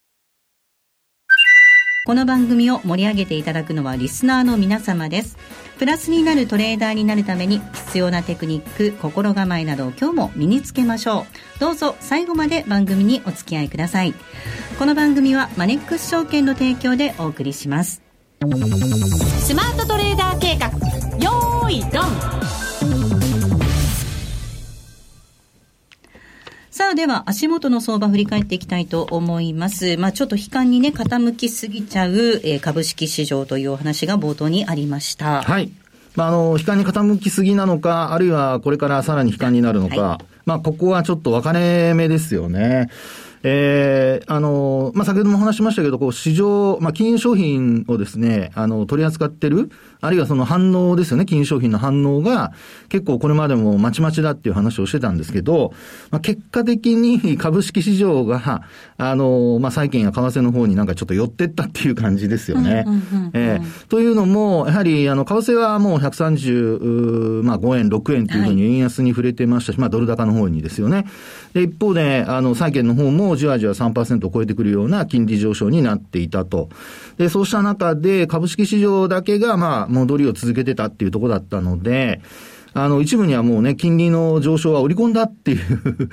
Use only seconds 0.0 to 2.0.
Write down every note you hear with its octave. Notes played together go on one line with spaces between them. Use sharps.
G6
F7
B6